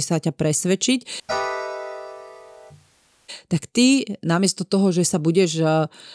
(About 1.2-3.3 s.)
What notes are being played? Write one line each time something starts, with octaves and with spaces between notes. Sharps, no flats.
G4 A4 B4 D#5 E5 G5